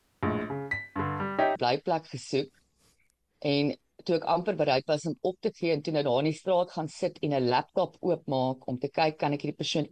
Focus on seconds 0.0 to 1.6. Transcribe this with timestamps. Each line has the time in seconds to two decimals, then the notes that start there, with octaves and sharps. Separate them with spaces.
0.23 A#1 A2 G#3
0.50 C#3
0.71 B6
0.96 G2 D3
1.20 G3
1.39 D#4 G4 C#5 E5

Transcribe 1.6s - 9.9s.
blyplek gesoek. En toe ek amper bereid was om op te gee en toe nou daar in die straat gaan sit en 'n laptop oopmaak om te kyk kan ek hierdie persoon